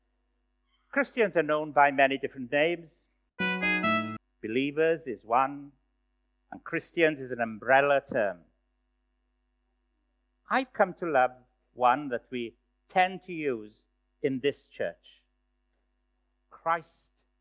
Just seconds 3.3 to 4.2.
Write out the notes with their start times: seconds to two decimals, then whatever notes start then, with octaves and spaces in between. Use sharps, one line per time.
3.40 F#3 B4
3.62 D#4 G#4
3.83 A2 E5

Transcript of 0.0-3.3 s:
Christians are known by many different names.